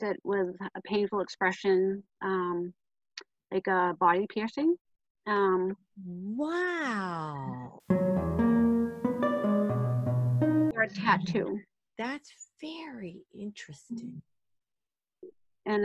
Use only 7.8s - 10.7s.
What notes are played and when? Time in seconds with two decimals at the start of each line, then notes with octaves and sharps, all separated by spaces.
7.90 F#3
8.16 E2
8.39 A#3
9.05 B3
9.23 D5
9.44 G#3
9.69 B2
10.06 B2
10.42 D#4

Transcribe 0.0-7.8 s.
it with a painful expression, um, like a body piercing. Um, wow.